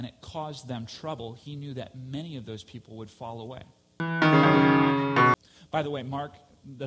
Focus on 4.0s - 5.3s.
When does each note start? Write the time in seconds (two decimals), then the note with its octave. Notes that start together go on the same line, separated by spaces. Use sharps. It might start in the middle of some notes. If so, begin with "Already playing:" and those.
Already playing: E3
4.22 D#3
4.33 C#3
4.43 F#2
4.53 C#3
5.16 B2